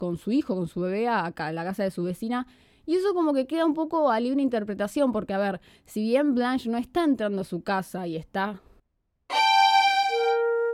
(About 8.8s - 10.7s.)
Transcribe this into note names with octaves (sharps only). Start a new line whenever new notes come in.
G5 A5
A#4